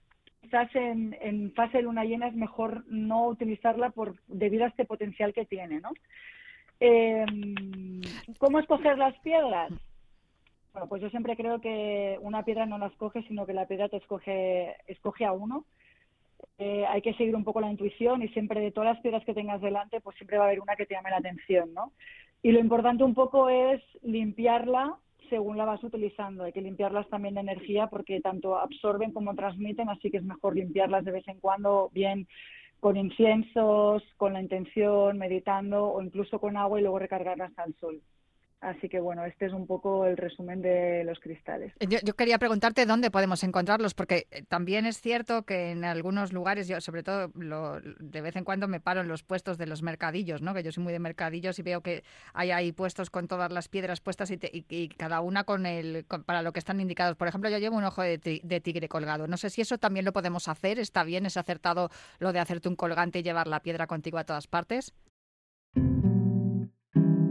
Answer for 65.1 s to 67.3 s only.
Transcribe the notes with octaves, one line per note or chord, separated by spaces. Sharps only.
F1 D2 B2 C4
A#2 F#3 G3
D#3 E3 G3 C#4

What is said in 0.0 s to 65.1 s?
quizás en, fase luna llena es mejor no utilizarla por debido a este potencial que tiene, ¿no? Eh, ¿Cómo escoger las piedras? Bueno, pues yo siempre creo que una piedra no la escoge, sino que la piedra te escoge, escoge a uno. Eh, hay que seguir un poco la intuición y siempre de todas las piedras que tengas delante, pues siempre va a haber una que te llame la atención, ¿no? Y lo importante un poco es limpiarla según la vas utilizando. Hay que limpiarlas también de energía porque tanto absorben como transmiten, así que es mejor limpiarlas de vez en cuando, bien con inciensos, con la intención, meditando o incluso con agua y luego recargarlas al sol. Así que bueno, este es un poco el resumen de los cristales. Yo, quería preguntarte dónde podemos encontrarlos, porque eh, también es cierto que en algunos lugares, yo sobre todo de vez en cuando me paro en los puestos de los mercadillos, ¿no? que yo soy muy de mercadillos y veo que hay ahí puestos con todas las piedras puestas y, cada una con el para lo que están indicados. Por ejemplo, yo llevo un ojo de, de, tigre colgado. No sé si eso también lo podemos hacer. ¿Está bien? ¿Es acertado lo de hacerte un colgante y llevar la piedra contigo a todas partes?